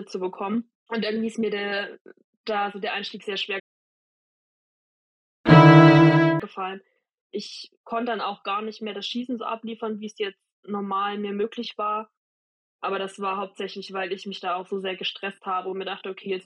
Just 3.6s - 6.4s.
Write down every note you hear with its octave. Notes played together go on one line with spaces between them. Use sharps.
D3 D#3 E4